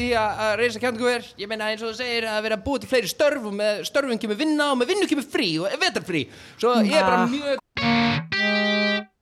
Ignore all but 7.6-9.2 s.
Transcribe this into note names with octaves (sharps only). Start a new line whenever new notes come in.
D3 A#3 C#5
G#3 G4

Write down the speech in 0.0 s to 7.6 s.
því að, að reysa kjarnkuver Ég meina eins og þú segir að vera búið til fleiri störf og með störfum kemur vinna og með vinnu kemur frí og vetarfrí Svo ég er bara mjög